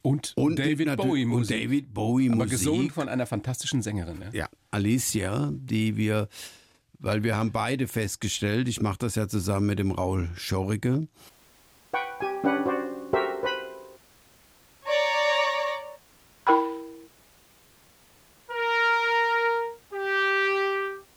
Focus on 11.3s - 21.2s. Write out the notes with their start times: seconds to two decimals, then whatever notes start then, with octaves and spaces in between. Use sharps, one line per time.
11.93 B4 F#5 G5 C#6
12.20 G4 G#5
12.44 C#4 D4 G4 B4 F#5
12.66 F#4 C5 D5
13.13 F#4 G4 A4 A#4 C5 E5
13.43 B4 C5 B5
14.86 C#5 D5 A#5
16.47 E4 A#4 G5 B5
18.51 A#4
19.94 G4